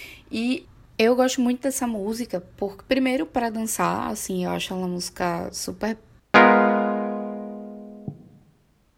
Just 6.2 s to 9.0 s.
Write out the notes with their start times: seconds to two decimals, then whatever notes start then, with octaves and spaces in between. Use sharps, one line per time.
6.34 G#3 B3 F4 A#4